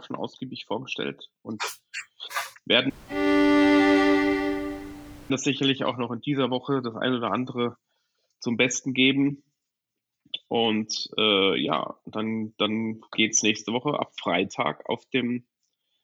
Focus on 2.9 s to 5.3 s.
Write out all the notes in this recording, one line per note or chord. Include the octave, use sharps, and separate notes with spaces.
D4 G4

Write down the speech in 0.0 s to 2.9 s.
schon ausgiebig vorgestellt und werden